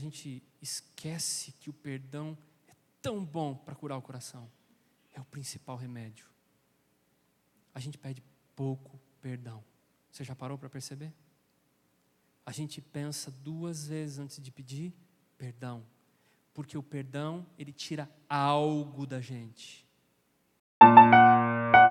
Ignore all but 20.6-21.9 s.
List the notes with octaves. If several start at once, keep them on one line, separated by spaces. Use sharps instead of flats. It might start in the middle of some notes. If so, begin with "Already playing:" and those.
A#2 A5
A5
F#5
F#5